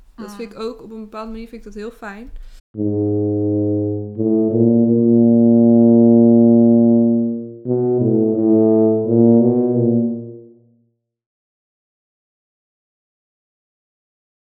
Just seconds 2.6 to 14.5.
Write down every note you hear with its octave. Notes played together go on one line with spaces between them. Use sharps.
G#2
A2
A#2
A#2
B2
A2
A2
A#2
B2
A#2